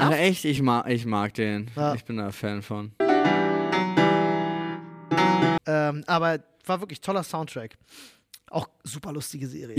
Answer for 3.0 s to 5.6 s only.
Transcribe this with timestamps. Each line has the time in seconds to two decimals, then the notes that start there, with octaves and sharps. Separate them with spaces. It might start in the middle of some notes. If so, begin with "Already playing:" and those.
Already playing: E4 G4
3.08 D4 F#4
3.24 E3 G3
3.72 F#3
3.97 E3 G3
5.11 E3
5.17 F#3
5.42 E3